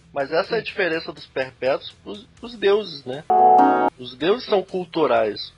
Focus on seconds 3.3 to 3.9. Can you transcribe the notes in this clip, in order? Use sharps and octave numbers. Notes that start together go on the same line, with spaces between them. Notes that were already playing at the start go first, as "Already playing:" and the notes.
Already playing: F#3 A3 F#4 G#4
B2
F#3 C#4 D#4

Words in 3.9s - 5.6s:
Os deuses são culturais.